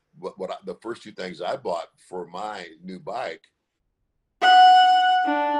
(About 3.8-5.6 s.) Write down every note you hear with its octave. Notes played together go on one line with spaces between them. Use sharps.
F#5
D4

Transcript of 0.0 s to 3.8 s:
what, what I, the first two things I bought for my new bike